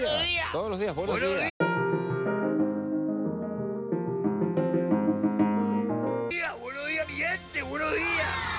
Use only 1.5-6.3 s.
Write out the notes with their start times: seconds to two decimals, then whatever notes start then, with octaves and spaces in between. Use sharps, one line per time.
1.60 F3 A#4
1.77 C3
1.92 F3
2.10 C3
2.26 G#3 A#4
2.42 D#3 C4
2.50 D#4
2.59 G#2 C4
2.75 D#3
2.92 D#3
3.08 G#3
3.17 C4
3.25 F2 A#3
3.42 G#3
3.58 C3
3.74 A#3
3.92 F3
4.07 C3
4.24 G#2
4.41 F3
4.57 F3 C4
4.74 F3
4.91 G#2
5.07 G#2
5.23 G#2
5.39 G#2
5.57 A#3
5.73 A#3
5.89 A#2 D#4
6.03 A#3 C4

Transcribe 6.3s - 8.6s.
días, buenos días, mi gente, buenos días.